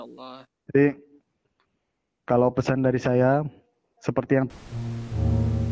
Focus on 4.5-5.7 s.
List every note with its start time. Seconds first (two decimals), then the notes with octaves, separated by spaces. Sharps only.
4.69 A#2
5.12 D#2 A2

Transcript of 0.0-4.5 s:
Allah. Jadi kalau pesan dari saya seperti yang